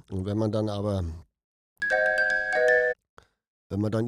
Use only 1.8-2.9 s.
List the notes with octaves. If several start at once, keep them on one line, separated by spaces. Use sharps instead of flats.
G#6
C5 D#5 F#5 G6
G#6
G6
G#6
B4 D#5 F#5 G#6
A6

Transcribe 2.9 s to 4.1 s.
wenn man dann